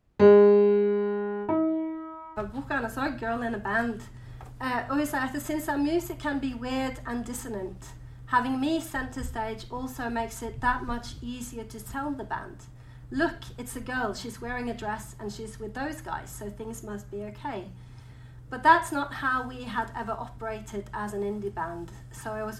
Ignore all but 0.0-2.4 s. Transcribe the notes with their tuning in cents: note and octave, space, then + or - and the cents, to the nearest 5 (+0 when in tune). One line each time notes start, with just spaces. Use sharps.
G#3 -25
D#4 +45